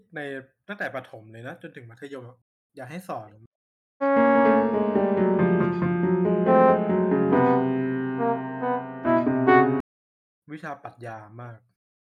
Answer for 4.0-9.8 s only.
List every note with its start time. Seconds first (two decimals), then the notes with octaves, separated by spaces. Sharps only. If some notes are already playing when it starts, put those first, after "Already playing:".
Already playing: C#4
4.16 A#3
4.35 A#3
4.45 A3
4.74 G#3
4.95 G3
5.17 F#3
5.39 F3
5.60 F3
5.82 F3
6.03 F#3
6.25 G#3
6.46 A3 C4
6.68 G#3
6.89 F#3
7.11 C#3
7.32 C3 B3
8.19 A#3
8.62 B3
9.05 B2 E4
9.16 B2
9.26 C3
9.47 C#3 F#4